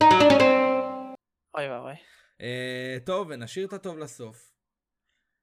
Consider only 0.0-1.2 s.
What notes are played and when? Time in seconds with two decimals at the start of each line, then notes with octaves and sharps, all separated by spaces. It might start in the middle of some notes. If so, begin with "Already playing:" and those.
0.01 D#4
0.11 F#3
0.20 D4
0.30 C#4
0.40 C4